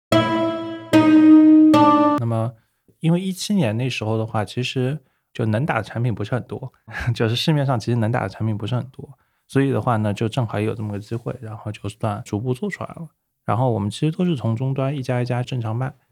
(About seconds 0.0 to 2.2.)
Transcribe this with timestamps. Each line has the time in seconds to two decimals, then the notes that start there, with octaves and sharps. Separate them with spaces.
0.12 E4
0.93 D#4
1.74 D4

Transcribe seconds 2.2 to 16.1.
那么，因为一七年那时候的话，其实。就能打的产品不是很多，就是市面上其实能打的产品不是很多，所以的话呢，就正好也有这么个机会，然后就算逐步做出来了。然后我们其实都是从终端一家一家正常卖，